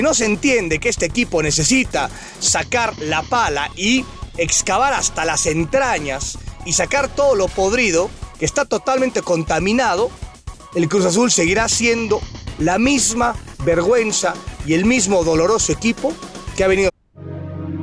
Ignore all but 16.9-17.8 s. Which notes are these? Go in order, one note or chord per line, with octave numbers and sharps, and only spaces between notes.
F#2 C#3 E3 D#4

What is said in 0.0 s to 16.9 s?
no se entiende que este equipo necesita sacar la pala y excavar hasta las entrañas y sacar todo lo podrido que está totalmente contaminado, el Cruz Azul seguirá siendo la misma vergüenza y el mismo doloroso equipo que ha venido